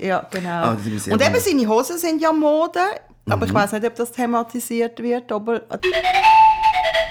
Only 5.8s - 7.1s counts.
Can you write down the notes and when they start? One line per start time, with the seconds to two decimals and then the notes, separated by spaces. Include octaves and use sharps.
5.83 F#4
5.93 E5
6.03 F#5
6.14 G5
6.23 A5
6.63 A5
6.73 F#5
6.83 E5
6.94 E5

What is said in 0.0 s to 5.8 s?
ja, genau. Ah, Und eben seine Hosen sind ja Mode, aber Mhm. ich weiß nicht, ob das thematisiert wird, Ober,